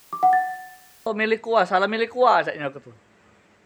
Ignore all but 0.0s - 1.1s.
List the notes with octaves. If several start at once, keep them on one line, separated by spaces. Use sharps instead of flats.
D6
F#5
A6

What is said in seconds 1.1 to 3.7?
milik kuah salah milik kuah caknya aku tuh